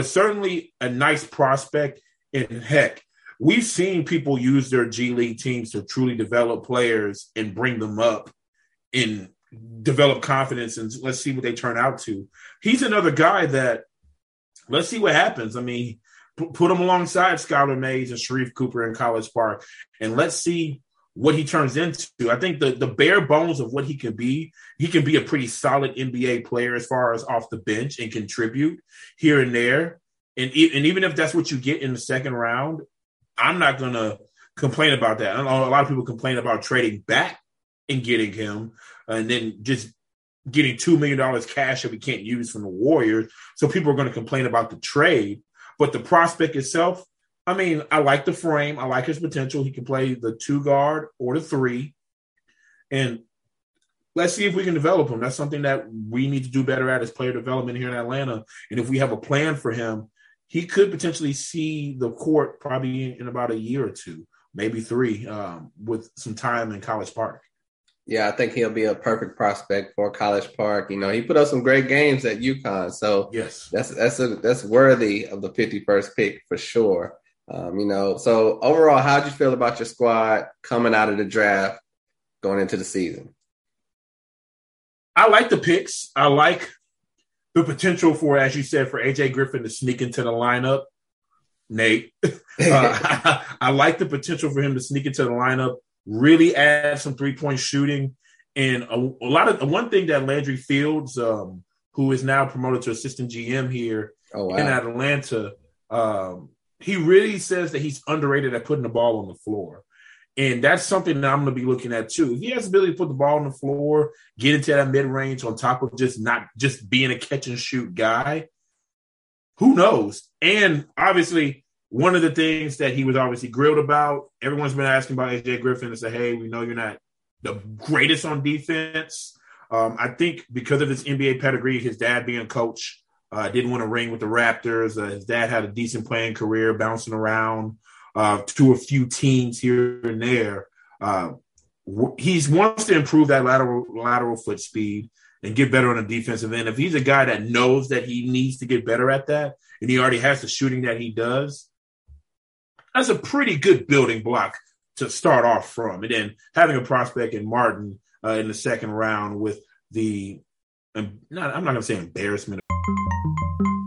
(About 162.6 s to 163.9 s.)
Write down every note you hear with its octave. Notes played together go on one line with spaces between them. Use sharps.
F2 C6
G3 C6
C6
F2 A#5
D#3
F2 C6
G3
C6